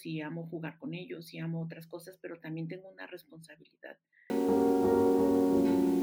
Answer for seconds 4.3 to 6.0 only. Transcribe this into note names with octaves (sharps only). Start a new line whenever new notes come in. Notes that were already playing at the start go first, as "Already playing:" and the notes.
Already playing: G3 A#3 C#4 F#4 A#4
G3 A#3 C#4 F#4 A#4
G3 A#3 C#4 F#4 A#4
G3 A#3 C#4 F#4 A#4
F#3 A3 C#4 F4